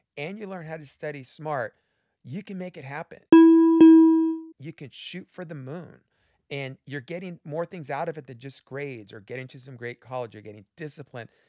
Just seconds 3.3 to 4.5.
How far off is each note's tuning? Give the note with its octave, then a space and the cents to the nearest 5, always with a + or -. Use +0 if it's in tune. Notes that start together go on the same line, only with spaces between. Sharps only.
E4 -10
E4 -30